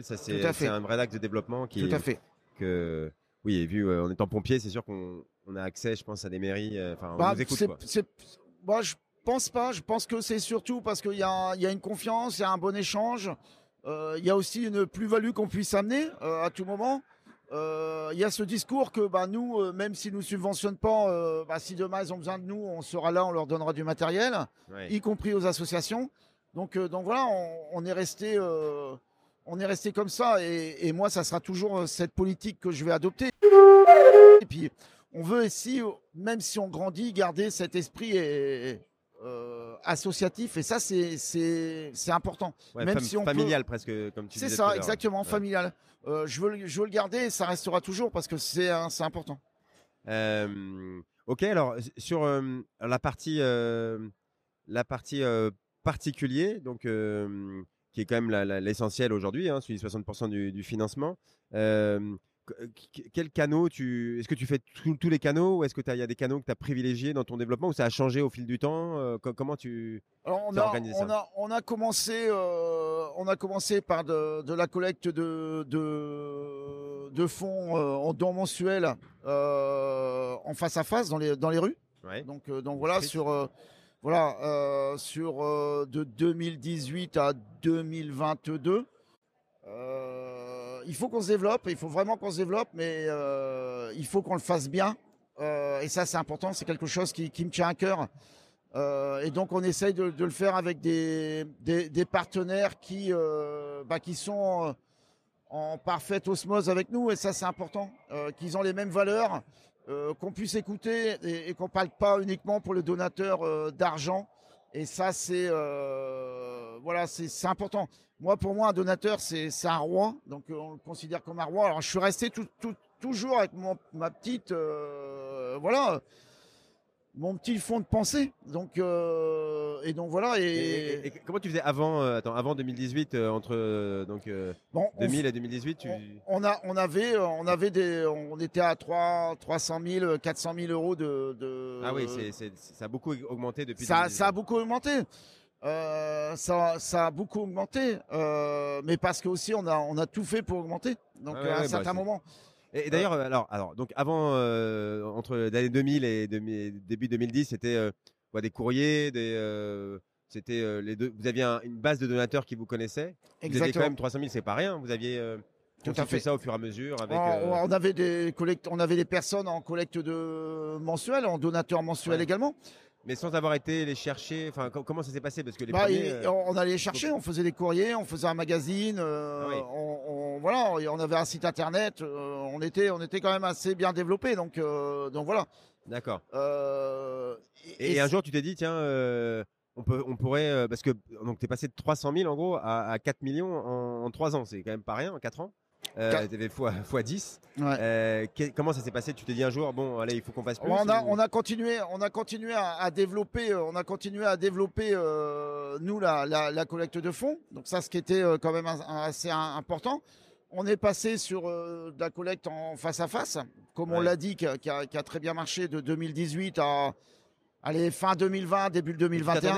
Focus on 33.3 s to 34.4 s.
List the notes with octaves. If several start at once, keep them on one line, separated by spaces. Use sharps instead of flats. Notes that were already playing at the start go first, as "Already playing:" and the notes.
G#4
G4
F5
D#5
D5
C5
G#4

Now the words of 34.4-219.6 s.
Et puis, on veut ici, même si on grandit, garder cet esprit et, euh, associatif et ça c'est c'est c'est important. Même si on familial presque comme tu c'est ça exactement familial. Euh, je veux je veux le garder et ça restera toujours parce que c'est c'est important. Euh, ok alors sur euh, la partie euh, la partie particulier donc qui est quand même l'essentiel aujourd'hui hein, celui 60% du, du financement quel canot tu est-ce que tu fais tous les canaux ou est-ce que il y a des canaux que tu as privilégiés dans ton développement ou ça a changé au fil du temps euh, comment tu on, a, on a on a commencé euh, on a commencé par de, de la collecte de de, de fonds euh, en dons mensuels euh, en face à face dans les dans les rues ouais. donc donc voilà sur voilà sur de 2018 à 2022 euh, il faut qu'on se développe, il faut vraiment qu'on se développe, mais euh, il faut qu'on le fasse bien. Euh, et ça, c'est important, c'est quelque chose qui, qui, me tient à cœur. Euh, et donc, on essaye de, de, le faire avec des, des, des partenaires qui, euh, bah, qui sont en parfaite osmose avec nous. Et ça, c'est important, qu'ils ont les mêmes valeurs, qu'on puisse écouter et, et qu'on parle pas uniquement pour le donateur d'argent. Et ça, c'est euh, voilà, c'est important. Moi, pour moi, un donateur, c'est un roi, donc euh, on le considère comme un roi. Alors, je suis resté tout, tout, toujours avec mon, ma petite, euh, voilà, mon petit fond de pensée. Donc euh, et donc voilà. Et, et, comment tu faisais avant euh, attends avant 2018 euh, entre euh, donc bon, 2000 et 2018 tu... on, a on avait on avait des on était à 3 300 000 400 000 euros de, de ah oui c'est c'est ça a beaucoup augmenté depuis ça ça a beaucoup augmenté euh, ça, ça a beaucoup augmenté, euh, mais parce que aussi on a on a tout fait pour augmenter. Donc à un bah, certain moment, et, d'ailleurs, euh, alors, alors, donc avant, euh, entre l'année 2000 et début 2010, c'était euh, quoi, des courriers, des, euh, c'était euh, les deux. Vous aviez une base de donateurs qui vous connaissaient. Exactement. Vous aviez quand même 300 000, c'est pas rien. Vous aviez tout à fait ça au fur et à mesure avec. On, avait des collectes, on avait des personnes en collecte de mensuel, en donateur mensuel également. Mais sans avoir été les chercher, enfin comment ça s'est passé? Parce que les bah, premiers, on allait les chercher, on faisait des courriers, on faisait un magazine, euh, ah on, on, voilà, on avait un site internet, euh, on était on était quand même assez bien développé, donc euh, donc voilà. D'accord. Et, et, un jour tu t'es dit tiens on peut on pourrait parce que donc t'es passé de 300 000 en gros à, à 4 millions en, en 3 ans, c'est quand même pas rien en 4 ans? Euh, t'avais fois fois 10. Ouais. Euh, comment ça s'est passé? Tu t'es dit un jour bon allez il faut qu'on fasse plus. On a on a continué on a continué à, à développer euh, on a continué à développer euh, nous la, la, la collecte de fonds donc ça ce qui était euh, quand même assez important. On est passé sur de la collecte en face à face comme on l'a dit qui a, qui, a, qui a, très bien marché de 2018 à Allez, fin 2020, début 2021.